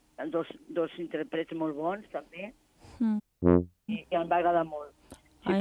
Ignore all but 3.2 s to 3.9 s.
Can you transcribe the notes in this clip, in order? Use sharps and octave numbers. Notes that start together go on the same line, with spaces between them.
F2